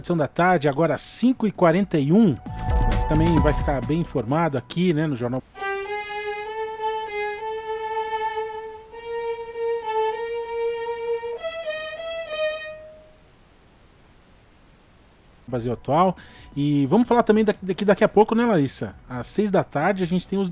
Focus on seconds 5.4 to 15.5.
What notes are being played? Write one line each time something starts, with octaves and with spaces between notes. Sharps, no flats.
G4
G#4
A4
A4
G#4
A4
A#4
A#4
A4
A#4
A#4
E5
D#5
E5
D#5